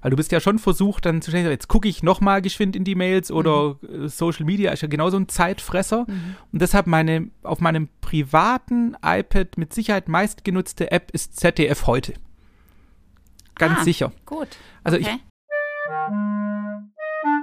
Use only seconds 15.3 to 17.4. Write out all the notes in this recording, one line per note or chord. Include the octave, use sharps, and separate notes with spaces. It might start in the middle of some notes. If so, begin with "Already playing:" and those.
D5
D#3
G#3
D#5
D4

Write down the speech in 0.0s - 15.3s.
Weil du bist ja schon versucht, dann zu sagen, jetzt gucke ich nochmal geschwind in die Mails oder mhm. Social Media ist ja genauso ein Zeitfresser. Mhm. Und deshalb meine, auf meinem privaten iPad mit Sicherheit meistgenutzte App ist ZDF heute. Ganz ah, sicher. Gut. Also okay.